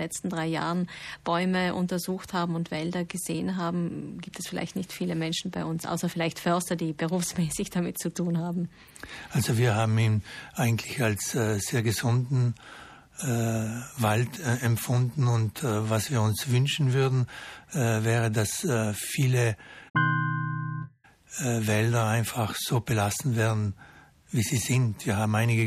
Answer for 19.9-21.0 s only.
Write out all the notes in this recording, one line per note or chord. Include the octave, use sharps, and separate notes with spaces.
B2 D#3 C6 F#6 G6